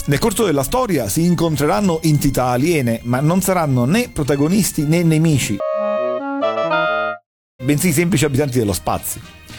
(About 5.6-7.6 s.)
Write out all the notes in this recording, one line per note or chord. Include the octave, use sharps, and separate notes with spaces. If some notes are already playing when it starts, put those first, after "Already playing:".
Already playing: C#5 D#5
G#3
B2
C#4
A2 D5 E5
D5 E5
E3
D#5 F5
A2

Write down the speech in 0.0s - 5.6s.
Nel corso della storia si incontreranno entità aliene, ma non saranno né protagonisti né nemici,